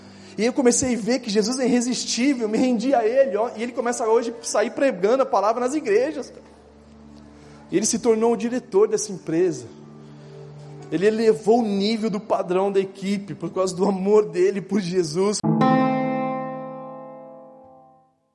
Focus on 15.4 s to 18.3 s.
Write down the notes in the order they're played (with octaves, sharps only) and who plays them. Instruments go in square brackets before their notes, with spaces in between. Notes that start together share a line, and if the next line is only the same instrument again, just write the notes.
[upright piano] D#3 E3 A3
[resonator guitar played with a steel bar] C4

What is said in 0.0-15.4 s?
E eu comecei a ver que Jesus é irresistível, me rendi a Ele, ó, e Ele começa hoje a sair pregando a palavra nas igrejas. Ele se tornou o diretor dessa empresa. Ele elevou o nível do padrão da equipe por causa do amor dele por Jesus,